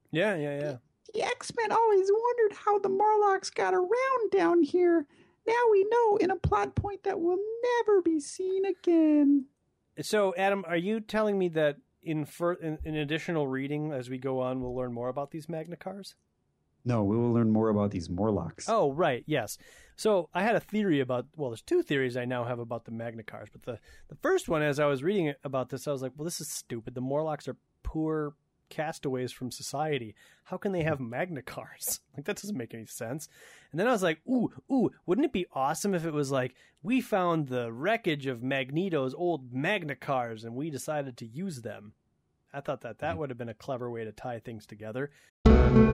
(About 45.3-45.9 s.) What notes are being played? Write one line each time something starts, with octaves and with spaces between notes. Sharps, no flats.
C2 B2 A3
A3